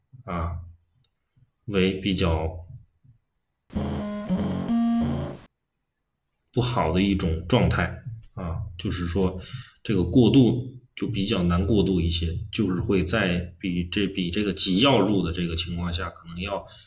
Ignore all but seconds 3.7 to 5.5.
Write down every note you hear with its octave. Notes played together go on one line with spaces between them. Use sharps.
E2 C#3 G#3
F#3
F#2 C#3 G#3
A#3
E2 C#3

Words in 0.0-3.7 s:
啊为比较。